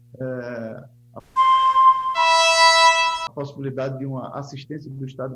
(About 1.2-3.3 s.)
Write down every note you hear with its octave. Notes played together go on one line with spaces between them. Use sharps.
C6
E5 B5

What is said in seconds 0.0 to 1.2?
é, a